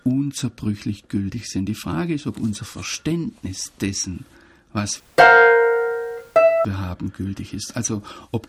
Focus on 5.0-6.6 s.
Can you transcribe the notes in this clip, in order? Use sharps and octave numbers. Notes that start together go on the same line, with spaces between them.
A#4 C5 F5 F#5
E5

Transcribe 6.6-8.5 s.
wir haben, gültig ist. Also ob